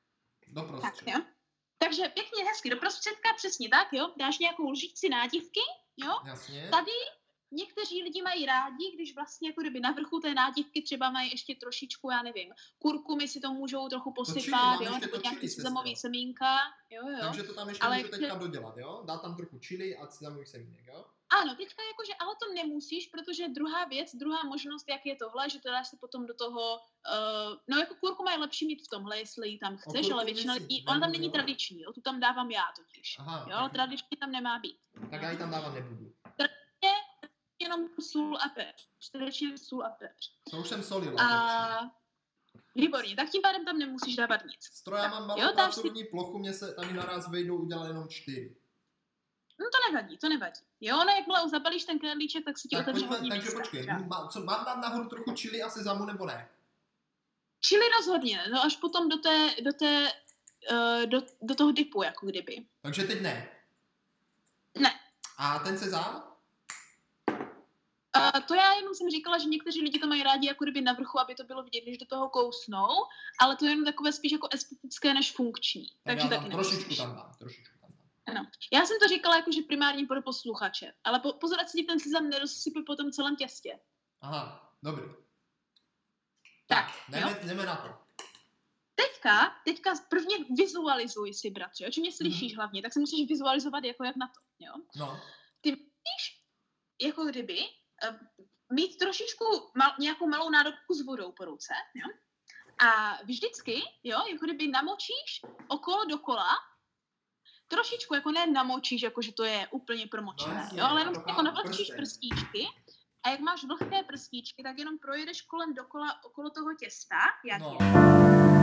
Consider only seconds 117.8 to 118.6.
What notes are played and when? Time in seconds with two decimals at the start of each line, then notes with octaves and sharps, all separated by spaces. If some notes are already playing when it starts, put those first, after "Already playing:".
Already playing: G2
117.94 D3 A3 D4 F4
118.20 G2
118.46 D3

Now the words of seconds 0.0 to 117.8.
Doprostřed. jo. Takže pěkně hezky do prostředka, přesně tak, jo, dáš nějakou lžíci nádivky, jo. Jasně. Tady někteří lidi mají rádi, když vlastně jako kdyby na vrchu té nádivky třeba mají ještě trošičku, já nevím, kurkumy si to můžou trochu posypat, jo, ještě nebo to nějaký sezamový semínka, jo, jo. Takže to tam ještě Ale můžu jak- teďka dodělat, jo? Dá tam trochu chili a cizamových semínek, jo? Ano, teďka jakože, ale to nemusíš, protože druhá věc, druhá možnost, jak je tohle, že to dáš si potom do toho, uh, no jako kurkuma je lepší mít v tomhle, jestli ji tam chceš, ale většina lidí, ona tam není jo? tradiční, jo, tu tam dávám já totiž, Aha, jo, ale tradiční tam nemá být. tak já ji tam dávat nebudu. Jenom sůl a pepř, tradiční sůl a pepř. To už jsem solila. A výborně, tak tím pádem tam nemusíš dávat nic. Stroj, já mám malou Jo, dáš si- pracovní plochu, mě se tady naraz vejdou udělat jenom čtyři. No to nevadí, to nevadí. Jo, no jakmile zabalíš ten knedlíček, tak si ti Tak otevře pojďme, takže místa. počkej, má, co, mám dát nahoru trochu chili a sezamu nebo ne? Čili rozhodně, no až potom do té, do té, uh, do, do toho dipu, jako kdyby. Takže teď ne. Ne. A ten sezam? To já jenom jsem říkala, že někteří lidi to mají rádi jako kdyby na vrchu, aby to bylo vidět, když do toho kousnou, ale to je jenom takové spíš jako estetické než funkční. Tak Takže já taky trošičku tam dám, trošičku tam dám. Ano. Já jsem to říkala jako, že primárně pro posluchače, ale po, pozor, ať se ti ten sezam nerozsype po tom celém těstě. Aha, dobrý. Tak, jdeme, jo. jdeme na to. Teďka, teďka prvně vizualizuj si, bratře, či mě slyšíš Mhm. hlavně, tak si musíš vizualizovat jako jak na to, jo. No, Ty musíš jako kdyby mít trošičku mal, nějakou malou nádobku s vodou po ruce, jo. A vždycky, jo, jako kdyby namočíš okolo dokola, trošičku, jako ne namočíš, jako že to je úplně No promočené, jasně, jo, ale jenom to jako chápu, navlhčíš prstem. prstíčky a jak máš vlhké prstíčky, tak jenom projedeš kolem dokola okolo toho těsta, jak no.